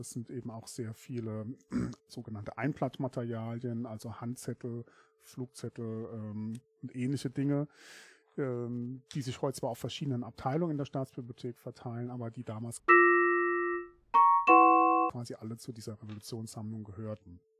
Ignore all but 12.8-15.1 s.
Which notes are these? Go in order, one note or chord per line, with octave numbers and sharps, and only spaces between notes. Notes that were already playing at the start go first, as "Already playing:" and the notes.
F4 D6 E6 A#6 B6 E7
A#5 C#6
E4 B4 F#5 C6 C#6 E7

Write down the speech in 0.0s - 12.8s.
Das sind eben auch sehr viele sogenannte Einblattmaterialien, also Handzettel, Flugzettel ähm, und ähnliche Dinge, ähm, die sich heute zwar auf verschiedenen Abteilungen in der Staatsbibliothek verteilen, aber die damals